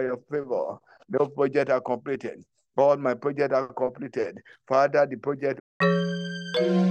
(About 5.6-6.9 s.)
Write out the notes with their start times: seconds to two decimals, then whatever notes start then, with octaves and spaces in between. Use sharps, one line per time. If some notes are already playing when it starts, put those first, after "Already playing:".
5.80 F3 G#4 C#5 G6
6.54 F#3 F4 B4 D#5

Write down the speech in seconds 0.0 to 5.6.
your favor, those projects are completed. All my projects are completed. Father, the project,